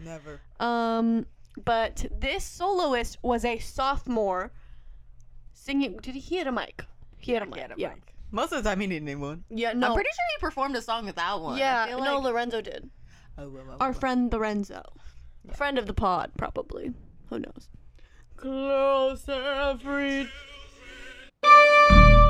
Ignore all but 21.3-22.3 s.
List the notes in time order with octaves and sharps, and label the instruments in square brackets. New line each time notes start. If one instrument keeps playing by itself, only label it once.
[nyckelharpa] D5 [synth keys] D6
[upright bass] D#1 B3 [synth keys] D6